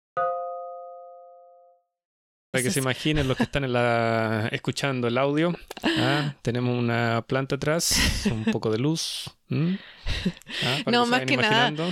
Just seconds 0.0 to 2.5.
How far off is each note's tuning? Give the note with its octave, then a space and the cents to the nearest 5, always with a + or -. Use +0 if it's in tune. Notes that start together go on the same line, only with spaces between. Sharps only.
C5 +0 F5 +0 D#6 +0